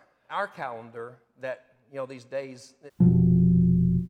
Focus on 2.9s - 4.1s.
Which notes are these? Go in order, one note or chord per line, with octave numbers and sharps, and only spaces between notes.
F1 B2 F3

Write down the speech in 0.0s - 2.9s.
our calendar that, you know, these days,